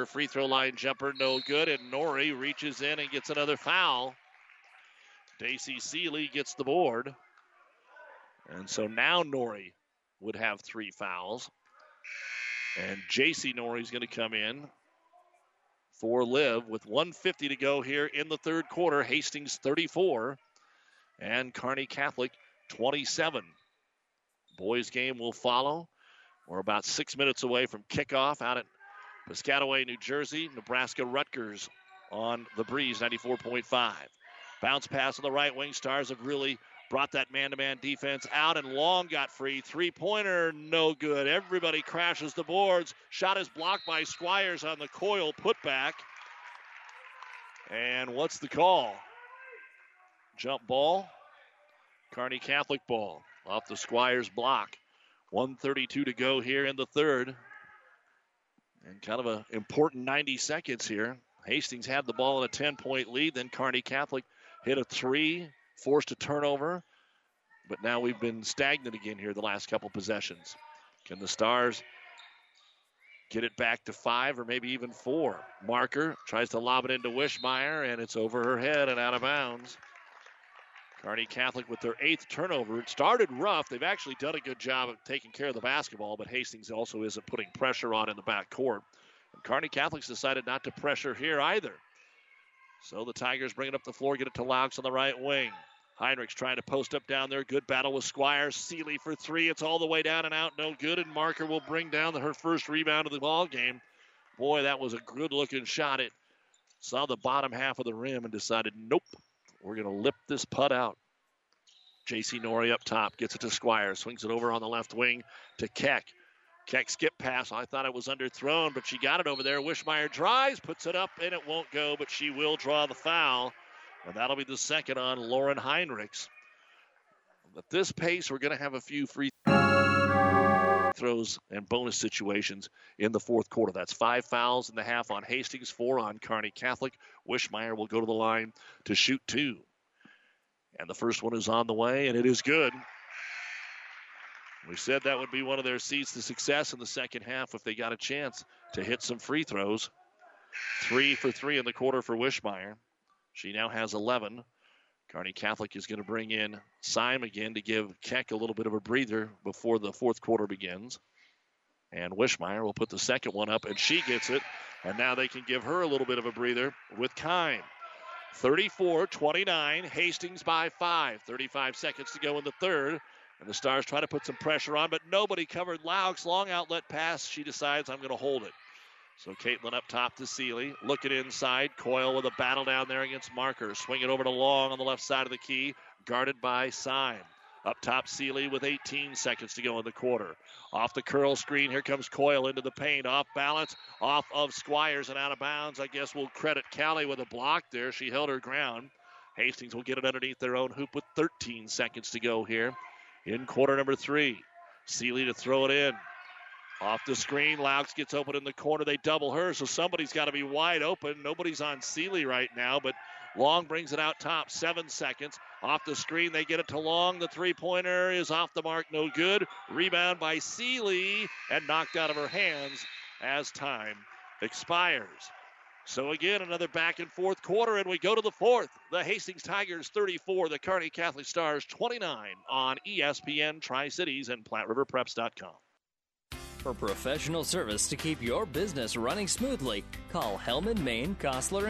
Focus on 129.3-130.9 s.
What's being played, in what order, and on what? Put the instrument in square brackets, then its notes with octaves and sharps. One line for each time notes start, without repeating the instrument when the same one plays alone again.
[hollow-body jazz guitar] C#2 G2 [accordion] C#5 E6 F6
[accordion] F#2 G4 C#5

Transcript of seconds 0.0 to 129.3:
free throw line jumper, no good. And Nori reaches in and gets another foul. Daisy Seeley gets the board. And so now Nori would have three fouls. And JC is going to come in for Liv with 150 to go here in the third quarter. Hastings 34 and Kearney Catholic 27. Boys game will follow. We're about six minutes away from kickoff out at Piscataway, New Jersey. Nebraska Rutgers on the breeze 94.5. Bounce pass on the right wing. Stars have really brought that man to man defense out, and Long got free. Three pointer, no good. Everybody crashes the boards. Shot is blocked by Squires on the Coyle putback. And what's the call? Jump ball. Kearney Catholic ball off the Squires block. 132 to go here in the third. And kind of an important 90 seconds here. Hastings had the ball in a 10 point lead. Then Kearney Catholic hit a three, forced a turnover. But now we've been stagnant again here the last couple possessions. Can the Stars get it back to five or maybe even four? Marker tries to lob it into Wishmeyer, and it's over her head and out of bounds. Kearney Catholic with their eighth turnover. It started rough. They've actually done a good job of taking care of the basketball, but Hastings also isn't putting pressure on in the back court. And Kearney Catholic's decided not to pressure here either. So the Tigers bring it up the floor, get it to Laux on the right wing. Heinrichs trying to post up down there. Good battle with Squires. Seeley for three. It's all the way down and out. No good. And Marker will bring down her first rebound of the ball game. Boy, that was a good looking shot. It saw the bottom half of the rim and decided, nope, we're going to lip this putt out. JC Nori up top gets it to Squires. Swings it over on the left wing to Keck. Keck skip pass. I thought it was underthrown, but she got it over there. Wishmeyer drives, puts it up, and it won't go, but she will draw the foul. And that'll be the second on Lauren Heinrichs. At this pace, we're going to have a few free